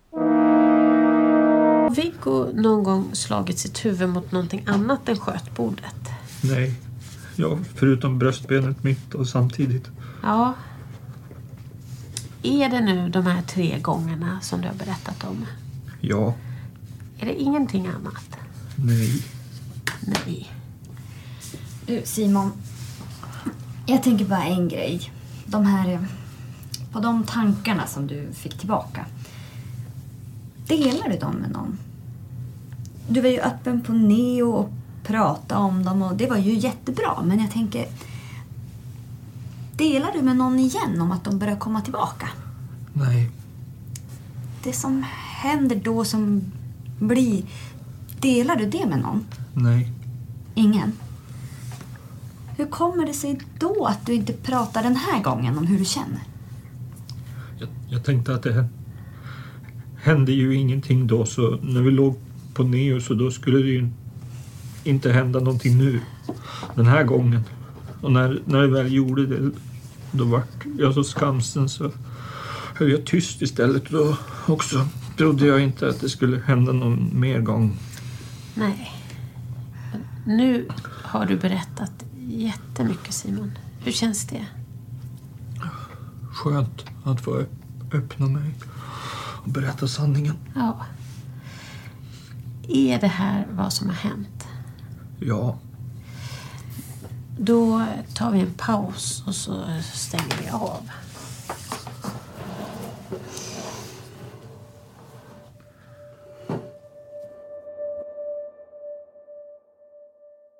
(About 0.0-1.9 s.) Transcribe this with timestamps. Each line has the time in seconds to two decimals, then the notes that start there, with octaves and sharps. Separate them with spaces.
0.15 E3 A#3 D#4